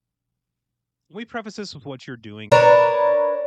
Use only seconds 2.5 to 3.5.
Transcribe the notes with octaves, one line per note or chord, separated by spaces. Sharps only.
D4 A#4 B4 C#5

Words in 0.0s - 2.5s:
We preface this with what you're doing.